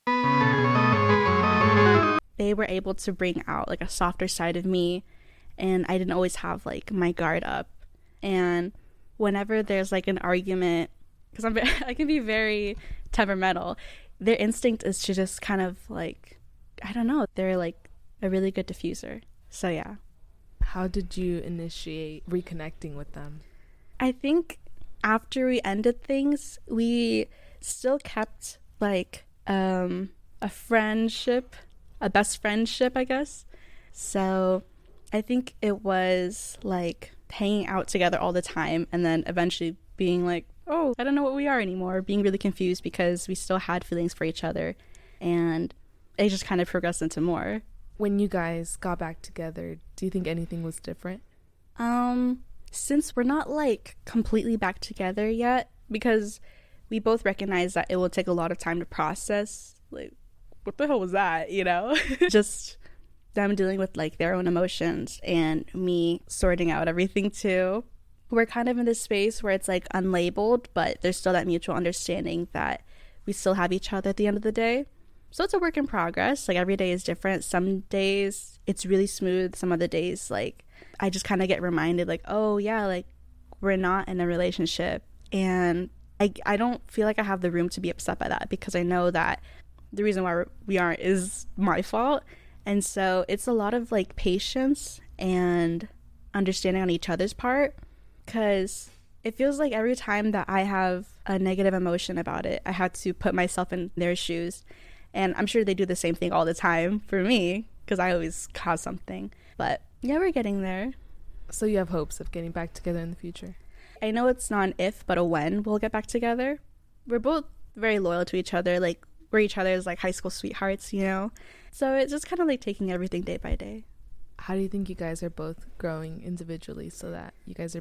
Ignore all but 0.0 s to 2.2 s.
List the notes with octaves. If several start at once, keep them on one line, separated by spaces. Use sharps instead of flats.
B3 B4
C#3
B2 A4
G#4
B2
C#5
A3 D#5
G#2 C#5
G#3 B4
F#2 C#5
A3 D#5
G#2 C#5
G#3 C#5
F#4
E4
D#4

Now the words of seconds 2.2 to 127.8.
they were able to bring out like a softer side of me and I didn't always have like my guard up. And whenever there's like an argument because I'm I can be very temperamental, their instinct is to just kind of like I don't know, they're like a really good diffuser. So yeah. How did you initiate reconnecting with them? I think after we ended things, we still kept like um, a friendship, a best friendship, I guess. So I think it was like hanging out together all the time and then eventually being like, oh, I don't know what we are anymore, being really confused because we still had feelings for each other. And it just kind of progressed into more. When you guys got back together, do you think anything was different? Um, since we're not like completely back together yet, because we both recognize that it will take a lot of time to process, like, what the hell was that, you know? Just them dealing with like their own emotions and me sorting out everything too. We're kind of in this space where it's like unlabeled, but there's still that mutual understanding that we still have each other at the end of the day. So it's a work in progress. Like every day is different. Some days it's really smooth. Some other days, like I just kind of get reminded, like, oh yeah, like we're not in a relationship. And I, I don't feel like I have the room to be upset by that because I know that the reason why we aren't is my fault. And so it's a lot of like patience and understanding on each other's part because it feels like every time that I have a negative emotion about it, I have to put myself in their shoes. And I'm sure they do the same thing all the time for me because I always cause something. But yeah, we're getting there. So you have hopes of getting back together in the future? I know it's not an if, but a when we'll get back together. We're both very loyal to each other. Like, we're each other's like high school sweethearts, you know? So it's just kind of like taking everything day by day. How do you think you guys are both growing individually so that you guys are